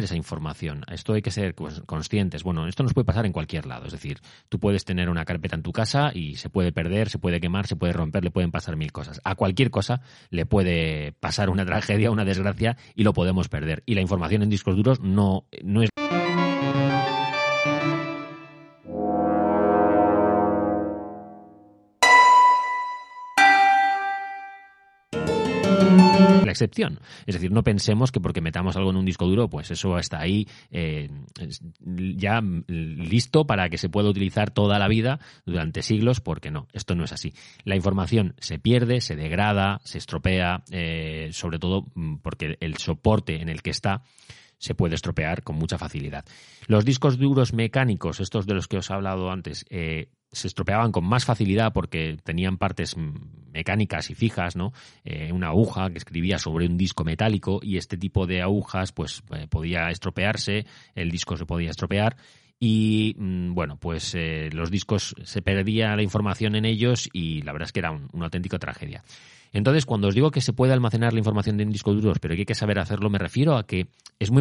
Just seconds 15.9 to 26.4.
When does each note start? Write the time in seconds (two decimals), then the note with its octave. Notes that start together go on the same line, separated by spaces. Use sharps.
15.97 D4
16.11 F3
16.26 B5
16.38 C#4
16.61 C#3
16.74 C#3
16.90 G4
17.07 A5
17.33 D5
17.51 D5
17.65 D3
17.81 E4
18.85 E2 G#2
22.03 B5
23.38 G4
25.13 D#2
25.27 A4
25.45 C4
25.63 G3
25.80 F#3
25.98 A5
26.13 G3
26.29 F#3